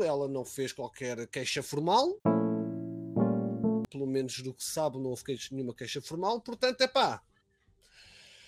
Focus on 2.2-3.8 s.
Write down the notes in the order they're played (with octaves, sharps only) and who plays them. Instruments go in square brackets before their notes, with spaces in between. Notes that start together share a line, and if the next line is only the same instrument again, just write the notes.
[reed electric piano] A#2 F3 C#4 E4 [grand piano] A3
[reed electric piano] A#2 A3 C#4 F4 [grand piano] G3
[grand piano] A3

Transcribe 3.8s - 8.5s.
Pelo menos do que sabe, não houve nenhuma queixa formal. Portanto, é pá.